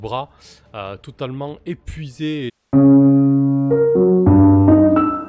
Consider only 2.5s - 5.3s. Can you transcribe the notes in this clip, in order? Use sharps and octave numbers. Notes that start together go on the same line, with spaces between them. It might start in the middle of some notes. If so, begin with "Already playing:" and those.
C#3
A#4
F#3
G2
D#4
E6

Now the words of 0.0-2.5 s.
bras, euh, totalement épuisé